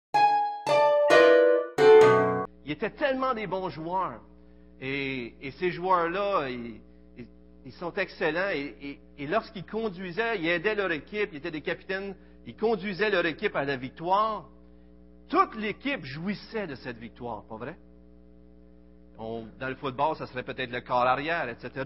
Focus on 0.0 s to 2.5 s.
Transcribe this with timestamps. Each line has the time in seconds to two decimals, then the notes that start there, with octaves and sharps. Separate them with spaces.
0.14 G#5
0.67 D5 A5
1.10 E4 F4 A#4 B4 D5 D#5
1.78 C4 F#4 A4
2.01 F#2 B2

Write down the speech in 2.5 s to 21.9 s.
il était tellement des bons joueurs. Et, ces joueurs-là, ils, ils, sont excellents. Et, et lorsqu'ils conduisaient, ils aidaient leur équipe, ils étaient des capitaines, ils conduisaient leur équipe à la victoire. Toute l'équipe jouissait de cette victoire, pas vrai? Dans le football, ça serait peut-être le corps arrière, etc.